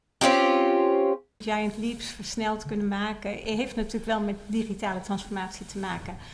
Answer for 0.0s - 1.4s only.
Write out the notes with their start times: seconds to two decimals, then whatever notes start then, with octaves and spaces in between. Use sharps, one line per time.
0.21 C4 C#4 F4 G4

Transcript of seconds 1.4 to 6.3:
giant leaps versneld kunnen maken, heeft natuurlijk wel met digitale transformatie te maken.